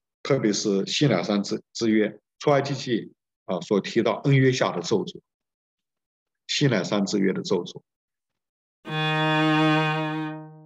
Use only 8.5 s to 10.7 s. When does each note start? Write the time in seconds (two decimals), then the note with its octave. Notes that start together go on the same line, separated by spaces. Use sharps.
8.88 D#3 D#4